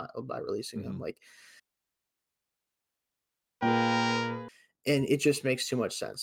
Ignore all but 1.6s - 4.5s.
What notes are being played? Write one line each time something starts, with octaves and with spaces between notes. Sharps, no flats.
A#2 A#3 G#4 A#4 B4 G5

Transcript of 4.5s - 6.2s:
and it just makes too much sense.